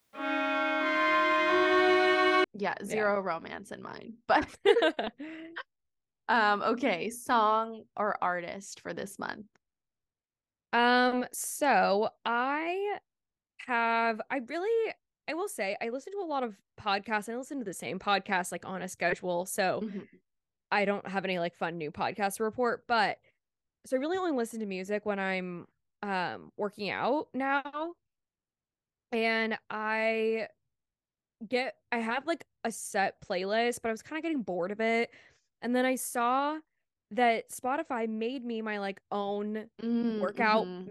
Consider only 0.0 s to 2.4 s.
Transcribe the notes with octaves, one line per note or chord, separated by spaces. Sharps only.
C#4 D#4
F4
F#4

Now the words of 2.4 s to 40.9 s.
yeah, zero yeah. romance in mine. But um okay, song or artist for this month. Um so I have I really I will say I listen to a lot of podcasts. I listen to the same podcast like on a schedule. So mm-hmm. I don't have any like fun new podcast to report, but so I really only listen to music when I'm um working out now and I get I have like a set playlist, but I was kind of getting bored of it. And then I saw that Spotify made me my like own mm, workout mm-hmm.